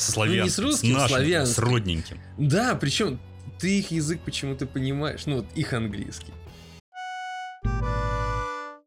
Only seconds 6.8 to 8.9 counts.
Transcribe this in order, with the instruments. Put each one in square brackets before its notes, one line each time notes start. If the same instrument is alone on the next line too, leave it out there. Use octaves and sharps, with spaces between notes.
[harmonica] F#5
[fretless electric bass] G#1 A#2 [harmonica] G4
[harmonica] D4 B4 D5